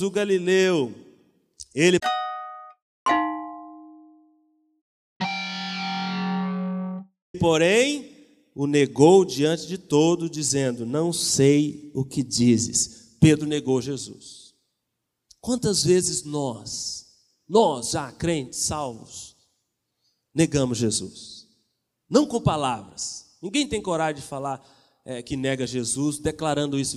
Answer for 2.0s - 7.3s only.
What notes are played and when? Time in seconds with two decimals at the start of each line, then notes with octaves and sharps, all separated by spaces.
2.02 D#5 F#5 D#6
3.06 D#4 F5 G#5 C6
5.21 F#3 G5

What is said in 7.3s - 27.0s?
porém, o negou diante de todos, dizendo: Não sei o que dizes. Pedro negou Jesus. Quantas vezes nós, nós já crentes, salvos, negamos Jesus? Não com palavras. Ninguém tem coragem de falar é, que nega Jesus, declarando isso